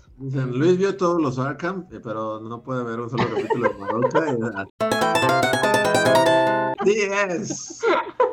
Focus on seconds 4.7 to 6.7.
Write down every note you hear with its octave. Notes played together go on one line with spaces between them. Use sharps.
A3
G#5
E3 G5
A5
C3
F5
C3 F#5
G#5
G#3 A5
A5
E3 G5
G5
C3 G#5
A#5
C3 A5
G#3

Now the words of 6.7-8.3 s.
Así es.